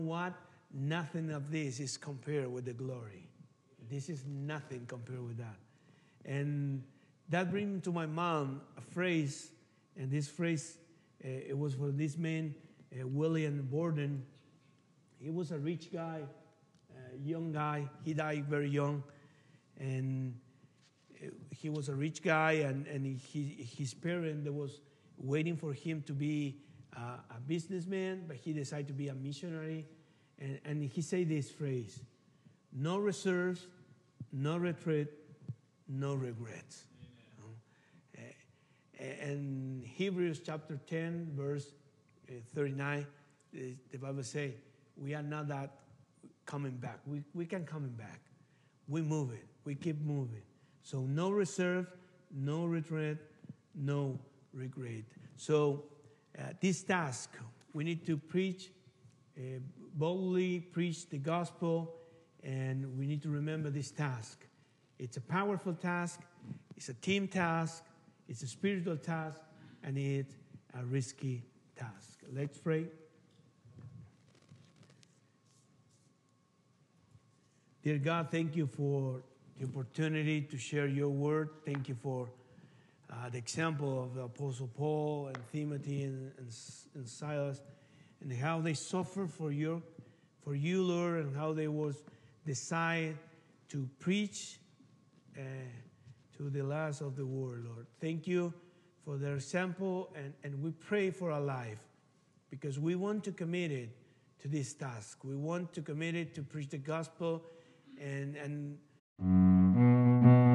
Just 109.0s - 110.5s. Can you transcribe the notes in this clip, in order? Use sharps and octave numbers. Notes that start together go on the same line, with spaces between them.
F#2
B2
B2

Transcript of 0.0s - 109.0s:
what? Nothing of this is compared with the glory. This is nothing compared with that. And that brings to my mom a phrase, and this phrase, uh, it was for this man, uh, William Borden. He was a rich guy, a young guy. He died very young, and he was a rich guy, and, and he, his parent was waiting for him to be uh, a businessman, but he decided to be a missionary. And, and he said this phrase no reserves, no retreat, no regrets. And Hebrews chapter 10, verse uh, 39, the Bible says, we are not that coming back. We, we can coming back. We move it. We keep moving. So no reserve, no retreat, no regret. So uh, this task, we need to preach, uh, boldly preach the gospel, and we need to remember this task. It's a powerful task. It's a team task. It's a spiritual task and it's a risky task. Let's pray. Dear God, thank you for the opportunity to share your word. Thank you for uh, the example of the Apostle Paul and Timothy and, and, and Silas and how they suffered for you, for you, Lord, and how they was decide to preach uh, to the last of the world, Lord. Thank you for their example, and, and we pray for our life because we want to commit it to this task. We want to commit it to preach the gospel, and, and